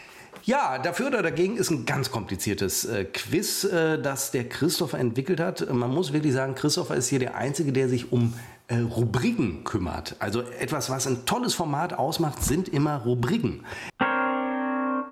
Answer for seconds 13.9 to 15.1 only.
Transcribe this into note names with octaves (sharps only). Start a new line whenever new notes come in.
C4 D4 A#4 C5 C#5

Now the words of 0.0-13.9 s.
Ja, dafür oder dagegen ist ein ganz kompliziertes äh, Quiz, äh, das der Christopher entwickelt hat. Man muss wirklich sagen, Christopher ist hier der Einzige, der sich um äh, Rubriken kümmert. Also etwas, was ein tolles Format ausmacht, sind immer Rubriken.